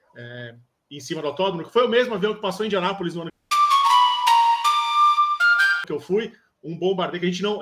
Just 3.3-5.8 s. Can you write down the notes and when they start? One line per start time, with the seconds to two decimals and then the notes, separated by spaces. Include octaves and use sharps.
3.51 D6
3.70 C#6
3.85 A#5
3.89 B5
4.27 A#5
4.64 D6
5.40 F6
5.59 G6